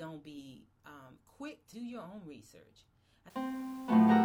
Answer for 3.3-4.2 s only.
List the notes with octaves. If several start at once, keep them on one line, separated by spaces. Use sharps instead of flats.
C4
A2 F3 F#3 A3 B3
G4 G#4 A#4 F#5 A#5 E6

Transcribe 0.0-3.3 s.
don't be um, quick do your own research i